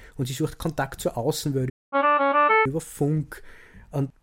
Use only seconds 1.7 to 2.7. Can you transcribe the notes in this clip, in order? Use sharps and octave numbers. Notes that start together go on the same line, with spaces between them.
C#4
D4
C#4
D4
A4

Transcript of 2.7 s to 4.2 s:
über Funk und